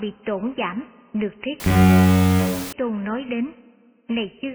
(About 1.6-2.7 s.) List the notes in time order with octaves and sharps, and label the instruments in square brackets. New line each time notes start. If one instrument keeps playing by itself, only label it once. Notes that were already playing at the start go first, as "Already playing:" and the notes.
[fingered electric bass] F#2